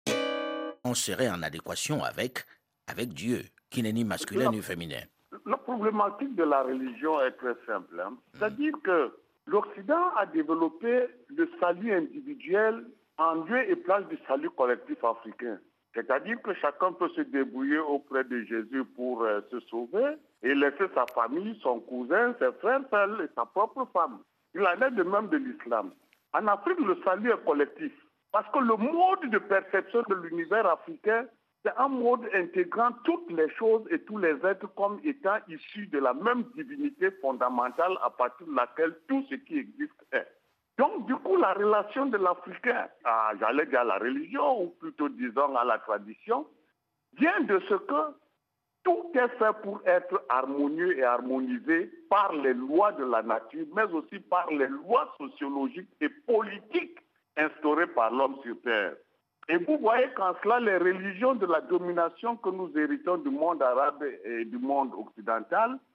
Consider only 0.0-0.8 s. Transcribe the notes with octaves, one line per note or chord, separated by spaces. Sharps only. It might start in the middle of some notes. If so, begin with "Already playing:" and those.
C#4 D#4 B4 D5